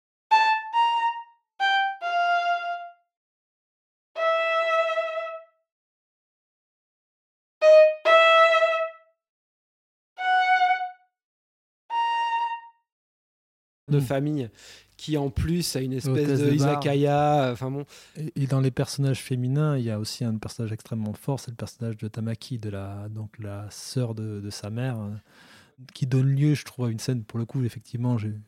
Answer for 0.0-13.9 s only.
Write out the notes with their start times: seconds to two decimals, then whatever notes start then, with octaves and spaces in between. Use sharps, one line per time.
0.31 A5
0.74 A#5
1.60 G5
2.03 F5
4.18 E5
7.62 D#5
8.05 E5
10.20 F#5
11.92 A#5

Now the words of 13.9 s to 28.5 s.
de Mm. famille, qui en plus a une espèce de de izakaya, enfin bon, Et, et dans les personnages féminins, il y a aussi un personnage extrêmement fort, c'est le personnage de Tamaki, de la, donc la sœur de, de sa mère, euh, qui donne lieu, je trouve, à une scène, pour le coup, effectivement, j'ai